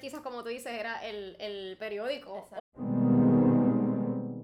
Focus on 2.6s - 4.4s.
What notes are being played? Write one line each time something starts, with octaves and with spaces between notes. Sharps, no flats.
B2 D#3 G3 G#3 B3 C4